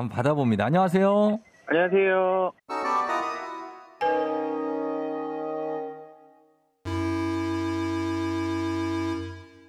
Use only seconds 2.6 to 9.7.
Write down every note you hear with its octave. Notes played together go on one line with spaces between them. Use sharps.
C#4 D#4 F#4 A4 C#6 E6
B3 G4 D5 A5 C#6
E4 F4 A#4 D#5 F#5 A#5
E5 D#6
E4 F#4
D#3 C#4 B4 D#5 G#5
F#2 E4